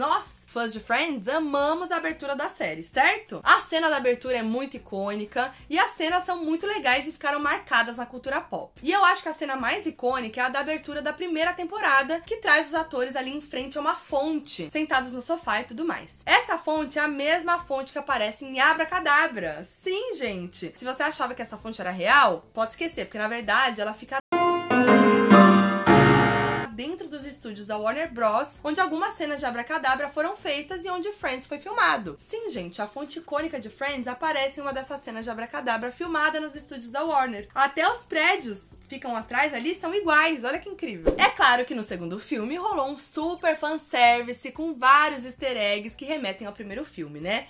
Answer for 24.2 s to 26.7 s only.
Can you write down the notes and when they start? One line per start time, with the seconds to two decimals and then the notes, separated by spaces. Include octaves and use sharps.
24.32 F4
24.70 B3
24.87 G#3 A#3 C4
25.30 G3 F4 D5 D#6
25.86 C2 A#2 C#3